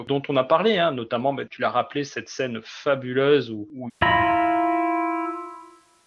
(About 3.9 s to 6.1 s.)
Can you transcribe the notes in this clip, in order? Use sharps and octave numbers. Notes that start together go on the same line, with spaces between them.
E4 F4 A#5 B5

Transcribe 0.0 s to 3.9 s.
dont on a parlé, hein, notamment, ben, tu l'as rappelé, cette scène fabuleuse où, où